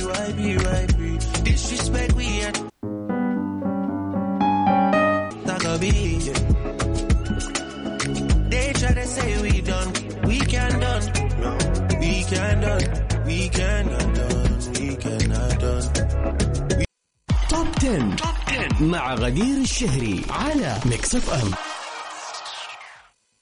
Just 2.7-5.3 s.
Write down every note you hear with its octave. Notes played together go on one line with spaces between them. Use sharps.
G#2
G3 B3
G2
G3 C#4
G2
G3 C#4
G2 G#5
G3 C#4 G5
G2 D#5